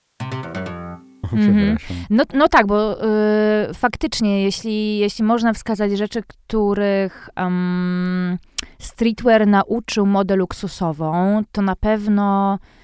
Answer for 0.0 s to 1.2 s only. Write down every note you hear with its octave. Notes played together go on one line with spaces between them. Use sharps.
C3
C3
E2
F#2
F2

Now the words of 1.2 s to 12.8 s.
Mm-hmm. No, no tak, bo y, faktycznie, jeśli, jeśli można wskazać rzeczy, których um, streetwear nauczył modę luksusową, to na pewno,